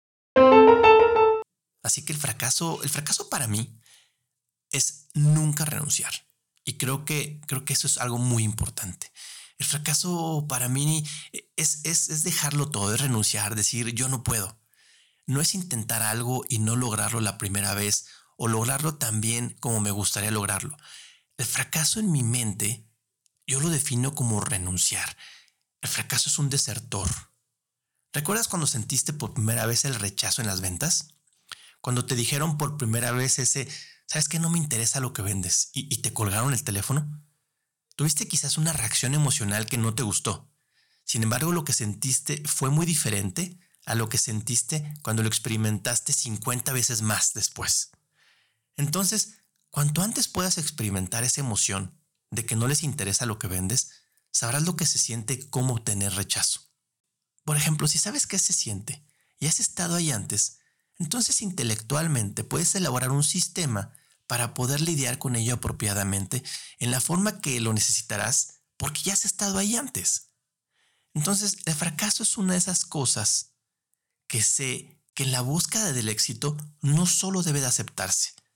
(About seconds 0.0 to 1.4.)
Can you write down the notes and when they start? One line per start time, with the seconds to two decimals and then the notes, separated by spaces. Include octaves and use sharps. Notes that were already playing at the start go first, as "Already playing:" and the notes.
0.36 C4 C5
0.52 A4 A5
0.67 A#4 A#5
0.83 A4 A5
0.99 A#4 A#5
1.15 A4 A5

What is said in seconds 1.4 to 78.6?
Así que el fracaso, el fracaso para mí es nunca renunciar. Y creo que, creo que eso es algo muy importante. El fracaso para mí es, es, es dejarlo todo, es renunciar, decir yo no puedo. No es intentar algo y no lograrlo la primera vez o lograrlo tan bien como me gustaría lograrlo. El fracaso en mi mente yo lo defino como renunciar. El fracaso es un desertor. ¿Recuerdas cuando sentiste por primera vez el rechazo en las ventas? Cuando te dijeron por primera vez ese, ¿sabes que no me interesa lo que vendes? Y, te colgaron el teléfono. Tuviste quizás una reacción emocional que no te gustó. Sin embargo, lo que sentiste fue muy diferente a lo que sentiste cuando lo experimentaste 50 veces más después. Entonces, cuanto antes puedas experimentar esa emoción de que no les interesa lo que vendes, sabrás lo que se siente cómo obtener rechazo. Por ejemplo, si sabes qué se siente y has estado ahí antes, entonces intelectualmente puedes elaborar un sistema para poder lidiar con ello apropiadamente en la forma que lo necesitarás porque ya has estado ahí antes. Entonces, el fracaso es una de esas cosas que sé que en la búsqueda del éxito no solo debe de aceptarse,